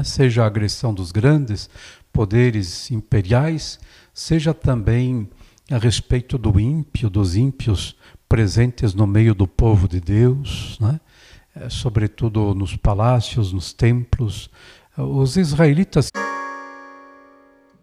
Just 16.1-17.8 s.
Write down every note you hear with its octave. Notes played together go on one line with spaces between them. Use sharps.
C#4 F#4 G#4 A#4 B4 D5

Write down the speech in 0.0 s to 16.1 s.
seja a agressão dos grandes, poderes imperiais, seja também a respeito do ímpio, dos ímpios presentes no meio do povo de Deus, né? É, sobretudo nos palácios, nos templos, os israelitas